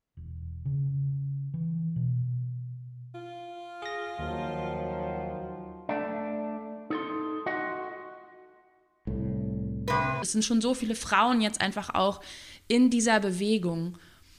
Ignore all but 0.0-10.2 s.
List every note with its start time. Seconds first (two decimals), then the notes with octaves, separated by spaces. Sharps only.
0.17 E1
0.65 C#3
1.54 E3
1.96 B2
3.15 F4
3.82 G#4 A#6
4.19 D#2 D#3 F3 F#3
5.89 A3 D4
6.90 D#4 A4 C6
7.46 F4 F#4 D#5 F#5
9.07 C2 A2
9.88 C3 B4